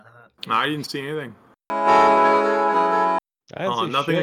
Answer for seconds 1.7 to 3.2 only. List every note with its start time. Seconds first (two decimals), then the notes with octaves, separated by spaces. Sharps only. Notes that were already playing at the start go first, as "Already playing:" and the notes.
Already playing: G#3 C#4 E4
1.87 F#4 A4
2.16 B4
2.24 C#5
2.32 G#4 B4
2.43 A4 C#5
2.68 C#5
2.72 F#3 C#4 E4 G#4 B4
2.91 A4 C#5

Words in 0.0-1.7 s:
I didn't see anything.